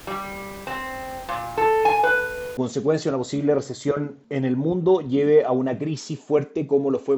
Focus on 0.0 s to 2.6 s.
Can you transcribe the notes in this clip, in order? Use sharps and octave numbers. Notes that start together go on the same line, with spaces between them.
G3
C4
A#2
A4
G#5
B4